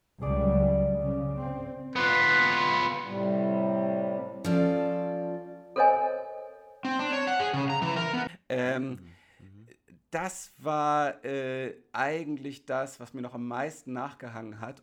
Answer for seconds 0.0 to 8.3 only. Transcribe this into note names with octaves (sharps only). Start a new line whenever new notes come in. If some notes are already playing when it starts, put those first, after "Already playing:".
C#2 F#3 G3 G#4 D5
C#3
C4
B3 F4 B4
A2 C3 G3
F3 C#4 F4 A4 D5
A4 A#4 C5 C#5 D#5 G#5
C4
D4
C#5
F#5
G#4
C#3
A#5
E3
A#4
B3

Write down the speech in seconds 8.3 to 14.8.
Ähm, mhm. mhm. Das war äh, eigentlich das, was mir noch am meisten nachgehangen hat.